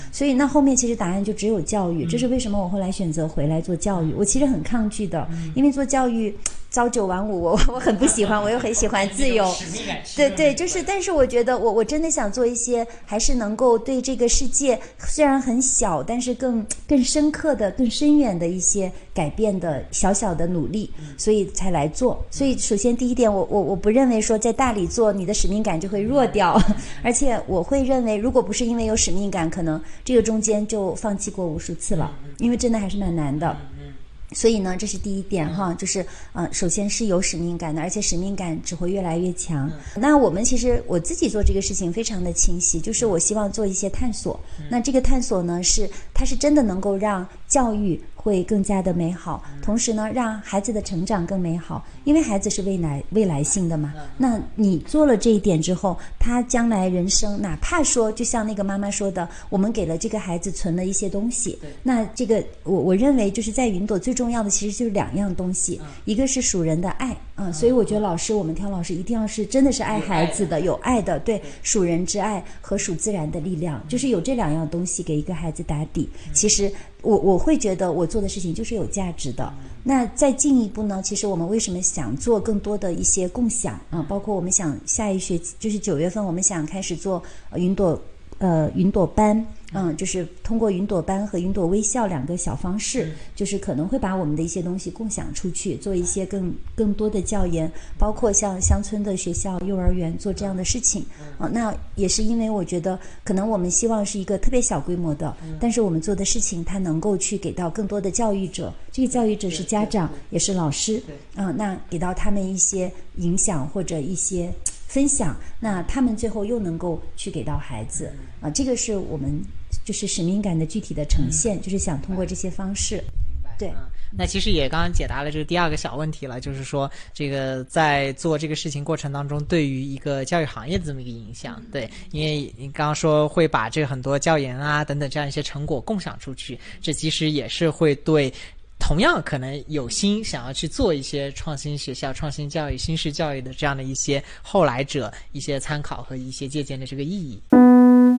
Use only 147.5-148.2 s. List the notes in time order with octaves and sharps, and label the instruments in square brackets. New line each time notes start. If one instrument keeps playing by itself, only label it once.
[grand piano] B3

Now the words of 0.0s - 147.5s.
所以那后面其实答案就只有教育。这是为什么我后来选择回来做教育？我其实很抗拒的，因为做教育。朝九晚五，我我很不喜欢，我又很喜欢自由。对对，就是，但是我觉得我我真的想做一些，还是能够对这个世界虽然很小，但是更更深刻的、更深远的一些改变的小小的努力，所以才来做。所以首先第一点，我我我不认为说在大理做你的使命感就会弱掉，而且我会认为，如果不是因为有使命感，可能这个中间就放弃过无数次了，因为真的还是蛮难的。所以呢，这是第一点哈，就是嗯，首先是有使命感的，而且使命感只会越来越强。那我们其实我自己做这个事情非常的清晰，就是我希望做一些探索。那这个探索呢，是它是真的能够让教育。会更加的美好，同时呢，让孩子的成长更美好，因为孩子是未来未来性的嘛。那你做了这一点之后，他将来人生，哪怕说就像那个妈妈说的，我们给了这个孩子存了一些东西。那这个我我认为就是在云朵最重要的其实就是两样东西，一个是属人的爱啊，所以我觉得老师我们挑老师一定要是真的是爱孩子的，有爱的，对属人之爱和属自然的力量，就是有这两样东西给一个孩子打底，其实。我我会觉得我做的事情就是有价值的。那再进一步呢？其实我们为什么想做更多的一些共享啊？包括我们想下一学期就是九月份，我们想开始做云朵。呃，云朵班，嗯，就是通过云朵班和云朵微笑两个小方式，就是可能会把我们的一些东西共享出去，做一些更更多的教研，包括像乡村的学校、幼儿园做这样的事情。啊，那也是因为我觉得，可能我们希望是一个特别小规模的，但是我们做的事情，它能够去给到更多的教育者，这个教育者是家长，也是老师，嗯，那给到他们一些影响或者一些。分享，那他们最后又能够去给到孩子啊，这个是我们就是使命感的具体的呈现，就是想通过这些方式。对，那其实也刚刚解答了这个第二个小问题了，就是说这个在做这个事情过程当中，对于一个教育行业的这么一个影响。对，因为你刚刚说会把这个很多教研啊等等这样一些成果共享出去，这其实也是会对。同样可能有心想要去做一些创新学校、创新教育、新式教育的这样的一些后来者一些参考和一些借鉴的这个意义。